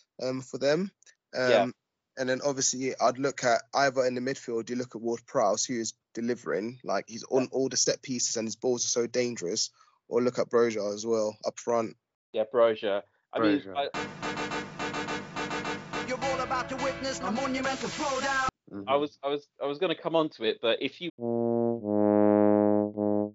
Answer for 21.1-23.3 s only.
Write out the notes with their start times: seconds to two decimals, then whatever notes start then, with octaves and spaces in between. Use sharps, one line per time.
21.21 A#2
21.80 G#2
22.96 G#2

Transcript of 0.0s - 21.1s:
um, for them. Um, Yeah. And then obviously I'd look at either in the midfield, you look at Ward Prowse, who is delivering, like he's on all the set pieces and his balls are so dangerous, or look at Broja as well up front. yeah, Broja. I mean, I, You're all about to witness a monumental throwdown. Mhm. I was I was I was going to come on to it, but if you